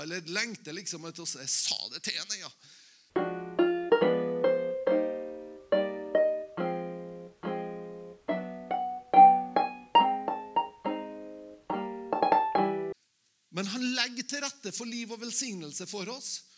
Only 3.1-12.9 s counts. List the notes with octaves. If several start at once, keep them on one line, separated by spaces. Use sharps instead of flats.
F3 G#3 B3 D4 F#4
F4
A#4
F3 G#3 B3 D4 B4
C5
G3 A#3 D#4 C5
G3 A#3 D#4 D5
D#5
F3 G#3 C4
F3 G#3 C4
F#3 B3 D4 E5
F#5
F#3 B3 D4 G5
G#5
A#5
G#3 C4
A5
A#5
G#3 C4 D#4 A#5
E3 G3 A#3 A#5
A5
G#5
A5
E3 G3 G#5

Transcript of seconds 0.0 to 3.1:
eller lengter liksom etter å Jeg sa det til henne, ja.